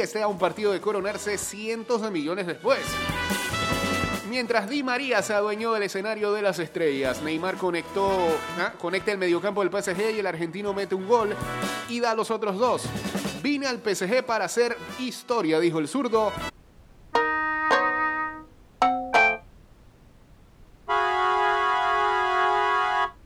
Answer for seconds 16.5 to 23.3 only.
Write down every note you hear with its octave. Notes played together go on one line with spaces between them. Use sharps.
D#4 A#4
B3 C5 C#5
C4 F#5
F3 A3 G5 G#5
F#4 G#4 F5 G#5 B5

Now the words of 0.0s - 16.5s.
esté a un partido de coronarse cientos de millones después. Mientras Di María se adueñó del escenario de las estrellas, Neymar conectó, ah, conecta el mediocampo del PSG y el argentino mete un gol y da los otros dos. Vine al PSG para hacer historia, dijo el zurdo.